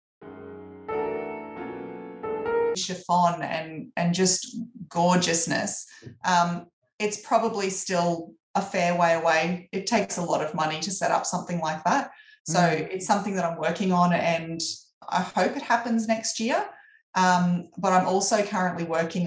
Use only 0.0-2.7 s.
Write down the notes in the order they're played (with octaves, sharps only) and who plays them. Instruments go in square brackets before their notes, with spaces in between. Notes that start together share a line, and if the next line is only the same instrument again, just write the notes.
[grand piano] F#2 D#3 G#3
[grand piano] E3 A3 D4 F#4 A#4 [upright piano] A4
[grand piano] B2 F#3 A#3 C#4 F4
[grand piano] A2 E3 G#3 B3 D4 [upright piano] A4
[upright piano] A#4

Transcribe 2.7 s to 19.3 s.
chiffon and and just gorgeousness. Um, it's probably still a fair way away. It takes a lot of money to set up something like that. So Mm. it's something that I'm working on, and I hope it happens next year. Um, but I'm also currently working